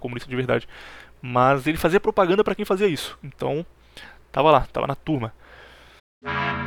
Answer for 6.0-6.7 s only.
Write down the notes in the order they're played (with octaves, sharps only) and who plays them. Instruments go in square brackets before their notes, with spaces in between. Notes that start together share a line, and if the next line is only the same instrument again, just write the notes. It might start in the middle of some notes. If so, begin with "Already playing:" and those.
[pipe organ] E2 C#3 G3 A#3 E4